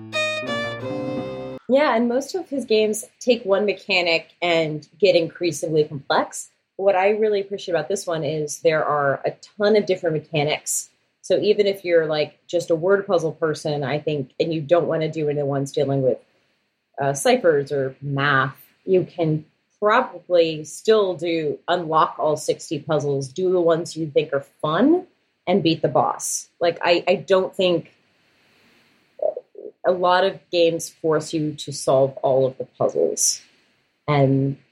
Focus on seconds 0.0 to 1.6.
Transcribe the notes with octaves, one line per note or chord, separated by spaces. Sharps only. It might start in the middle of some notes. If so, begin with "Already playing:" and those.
Already playing: A2
D#5
C3
A#1 A#2 D5
A#1 A#2
C3 C5
D3
C3
D3
C2 C3